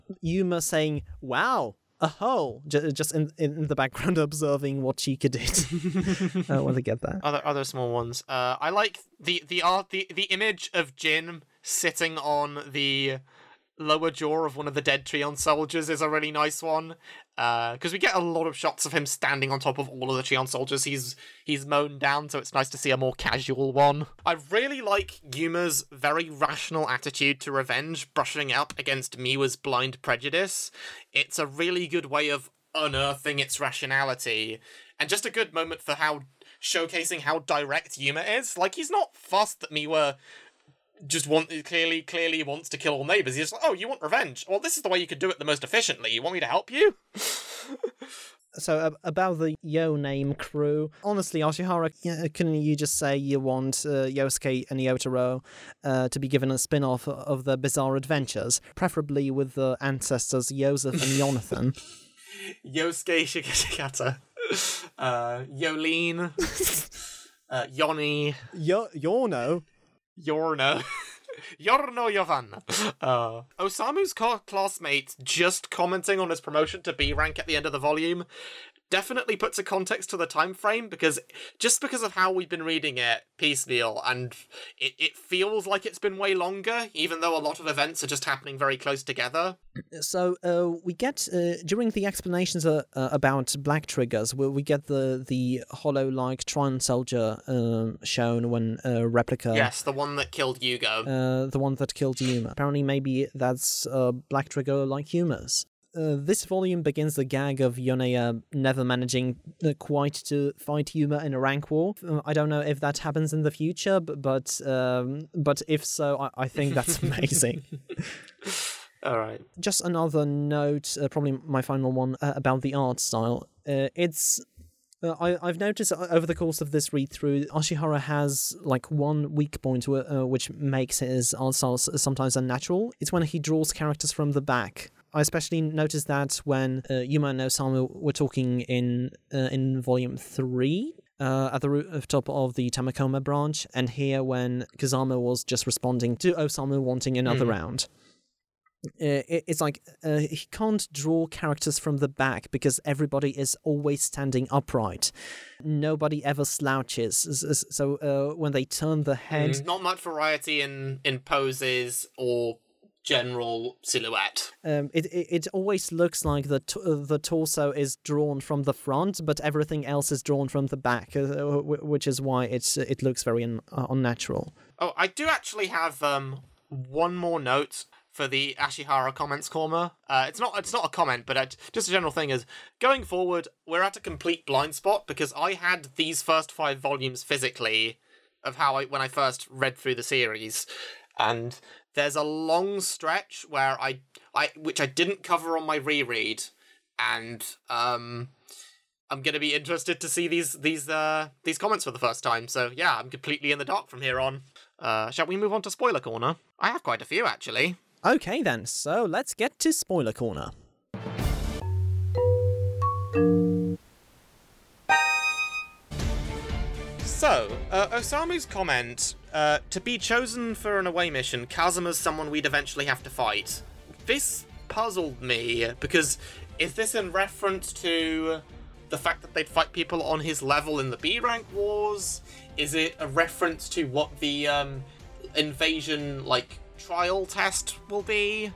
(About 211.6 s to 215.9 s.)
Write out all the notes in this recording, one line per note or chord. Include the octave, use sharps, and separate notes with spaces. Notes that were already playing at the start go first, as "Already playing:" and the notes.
F#2
G2 B4
C#6
F3 D4 A#4
G5 A#5 D#6